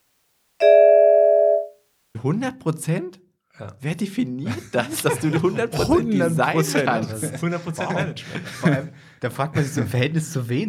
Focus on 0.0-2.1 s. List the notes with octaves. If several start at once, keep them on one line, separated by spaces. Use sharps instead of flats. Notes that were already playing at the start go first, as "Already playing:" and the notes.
G#4 D5 E5